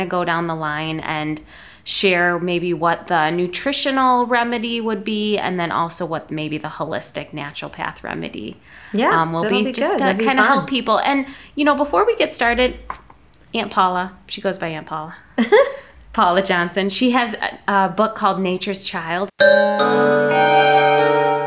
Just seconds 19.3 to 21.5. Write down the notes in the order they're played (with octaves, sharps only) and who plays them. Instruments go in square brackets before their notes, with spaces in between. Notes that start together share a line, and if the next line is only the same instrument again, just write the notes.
[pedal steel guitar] G#3 G6 [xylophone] C#5 D5
[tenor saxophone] D3 [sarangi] B3 [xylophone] D#6
[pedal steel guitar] D#4 [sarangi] G5
[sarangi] A#4 [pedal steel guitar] G5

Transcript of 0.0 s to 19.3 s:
of go down the line and share maybe what the nutritional remedy would be and then also what maybe the holistic naturopath remedy Yeah, um, will be, be just good. to kind of help people and you know before we get started aunt paula she goes by aunt paula paula johnson she has a, a book called nature's child